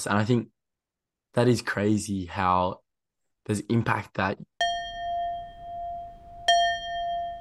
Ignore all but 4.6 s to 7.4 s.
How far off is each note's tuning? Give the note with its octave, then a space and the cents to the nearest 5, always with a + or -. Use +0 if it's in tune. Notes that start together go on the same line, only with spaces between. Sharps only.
F5 -15
F5 -20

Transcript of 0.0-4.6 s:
And I think that is crazy how there's impact that